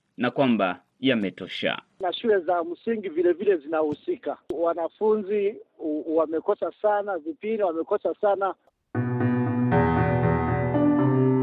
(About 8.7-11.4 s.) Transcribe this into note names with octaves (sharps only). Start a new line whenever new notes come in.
B2
B2
B2
E2
B2
E2
B2
D4
C3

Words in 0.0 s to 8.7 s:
na kwamba yametosha. Na shule za msingi vile vile zinahusika. Wanafunzi wamekosa sana vipindi, wamekosa sana